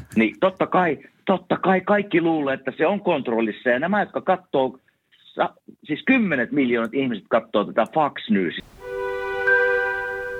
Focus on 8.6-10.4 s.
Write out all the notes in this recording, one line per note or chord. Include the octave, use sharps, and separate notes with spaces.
G4 B4
G6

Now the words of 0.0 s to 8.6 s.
Niin totta kai, totta kai kaikki luulee, että se on kontrollissa. Ja nämä, jotka katsoo, siis kymmenet miljoonat ihmiset katsoo tätä Fox News.